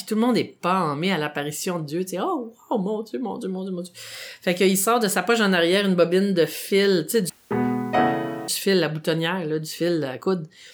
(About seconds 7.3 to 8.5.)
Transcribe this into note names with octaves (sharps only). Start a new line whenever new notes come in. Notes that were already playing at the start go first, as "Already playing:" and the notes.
B2 G#3 B3
C#3 E3 A3 C#4 E4 D#5 F#5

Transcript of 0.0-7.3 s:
puis tout le monde est palmé à l'apparition de Dieu, tu sais oh, oh mon dieu, mon dieu, mon dieu, mon dieu. Fait qu'il sort de sa poche en arrière une bobine de fil, tu sais du